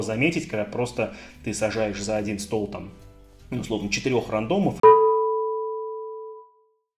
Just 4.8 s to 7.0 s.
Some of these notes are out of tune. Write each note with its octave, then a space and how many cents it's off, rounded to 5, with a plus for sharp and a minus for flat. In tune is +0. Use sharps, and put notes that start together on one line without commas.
A4 +0 B5 +0